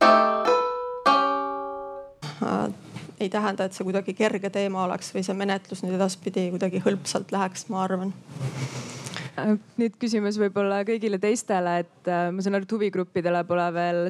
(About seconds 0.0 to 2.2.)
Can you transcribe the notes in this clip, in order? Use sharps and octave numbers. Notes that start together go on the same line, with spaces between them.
A3 C4 D#4 G4 A4
A4 B4
C#4 G4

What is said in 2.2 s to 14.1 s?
äh, ei tähenda, et see kuidagi kerge teema oleks või see menetlus nüüd edaspidi kuidagi hõlpsalt läheks, ma arvan Äh, nüüd küsimus võib-olla kõigile teistele, et äh, ma saan aru, et huvigruppidele pole veel